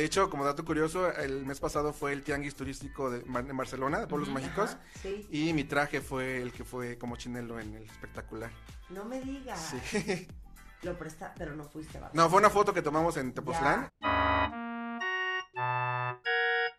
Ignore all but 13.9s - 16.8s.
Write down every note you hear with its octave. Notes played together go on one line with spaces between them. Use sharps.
D2 G2 C#4 D#5 B5 D#6
A#3
F#4 A#5 A#6
B2 A5
A#4 F#5 A#5 G#6